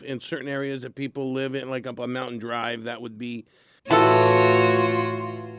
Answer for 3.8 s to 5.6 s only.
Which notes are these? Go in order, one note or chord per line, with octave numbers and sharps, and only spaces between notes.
A2 E3 F4 F#4 A4 C#5 F#5 A5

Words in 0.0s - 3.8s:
In certain areas that people live in, like up on Mountain Drive, that would be